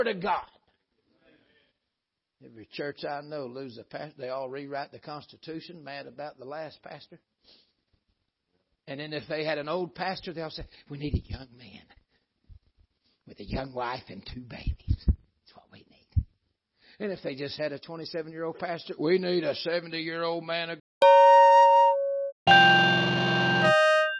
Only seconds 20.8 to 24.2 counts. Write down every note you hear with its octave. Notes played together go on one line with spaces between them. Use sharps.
C#5 A#5
C2 F3 G5 G6 F7
D#5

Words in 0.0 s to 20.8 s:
to God. Every church I know lose a pastor. They all rewrite the Constitution, mad about the last pastor. And then if they had an old pastor, they'll say, we need a young man with a young wife and two babies. That's what we need. And if they just had a 27 year old pastor, we need a 70 year old man of